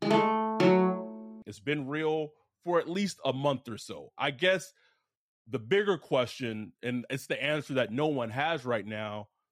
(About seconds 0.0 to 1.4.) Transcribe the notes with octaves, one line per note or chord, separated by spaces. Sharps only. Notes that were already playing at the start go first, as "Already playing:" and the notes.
G#3
A3
F#3